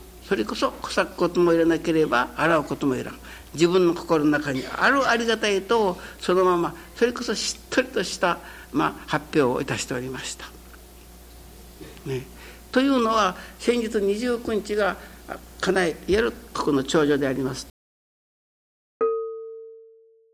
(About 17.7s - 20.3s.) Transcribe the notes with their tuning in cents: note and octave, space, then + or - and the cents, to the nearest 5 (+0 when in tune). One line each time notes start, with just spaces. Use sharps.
A4 +40